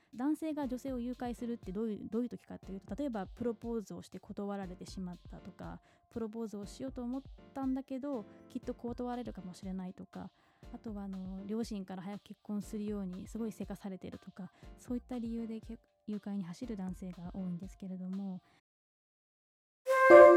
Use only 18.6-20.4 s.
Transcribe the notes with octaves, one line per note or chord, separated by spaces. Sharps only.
C5
F4 D5